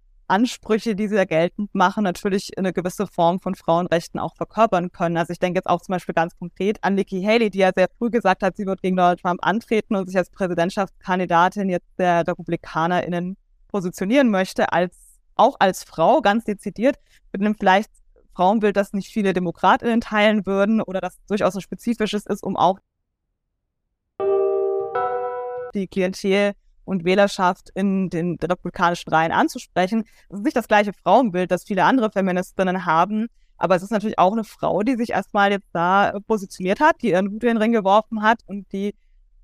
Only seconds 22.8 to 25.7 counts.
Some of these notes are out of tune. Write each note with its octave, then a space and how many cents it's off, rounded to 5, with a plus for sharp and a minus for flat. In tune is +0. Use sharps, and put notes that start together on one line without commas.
G4 +0 A#4 -20 D#5 +0
B4 +0 F#5 +0 E6 +0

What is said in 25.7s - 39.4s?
die Klientel und Wählerschaft in den republikanischen Reihen anzusprechen. Es ist nicht das gleiche Frauenbild, das viele andere Feministinnen haben, aber es ist natürlich auch eine Frau, die sich erstmal jetzt da positioniert hat, die ihren Hut in den Ring geworfen hat und die